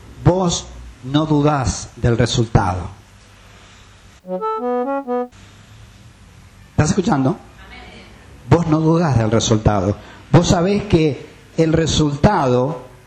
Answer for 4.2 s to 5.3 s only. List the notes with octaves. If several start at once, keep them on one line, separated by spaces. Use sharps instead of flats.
F#3
A4
B3
C#4
B3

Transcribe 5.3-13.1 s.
¿Estás escuchando? Vos no dudás del resultado. Vos sabés que el resultado